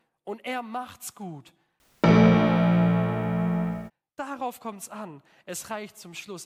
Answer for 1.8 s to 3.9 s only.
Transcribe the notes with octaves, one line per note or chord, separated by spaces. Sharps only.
A#1 A3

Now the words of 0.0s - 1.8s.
und er macht's gut.